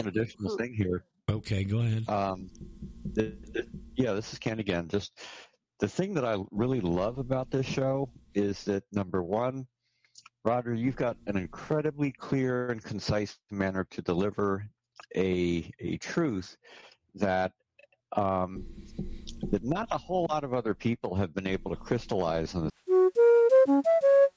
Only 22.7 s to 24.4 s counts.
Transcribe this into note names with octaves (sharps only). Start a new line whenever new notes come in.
F#4
A#4
C5
C#4
E5
C#5